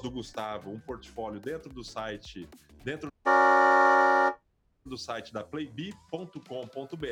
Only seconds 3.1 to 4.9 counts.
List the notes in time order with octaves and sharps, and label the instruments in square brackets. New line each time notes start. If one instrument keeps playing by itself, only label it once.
[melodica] C#4 F#4 A#4 D5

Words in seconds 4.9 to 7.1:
do site da playbi.com.br.